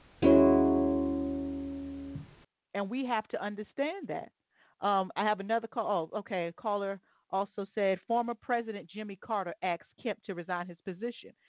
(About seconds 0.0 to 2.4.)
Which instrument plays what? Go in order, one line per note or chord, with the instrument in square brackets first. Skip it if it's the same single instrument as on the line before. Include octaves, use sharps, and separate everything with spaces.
[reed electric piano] D#2 C#4 C#5 [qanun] F#3 G#3 E4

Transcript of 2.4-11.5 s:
And we have to understand that. Um, I have another call. Oh, okay. Caller also said former President Jimmy Carter asked Kemp to resign his position.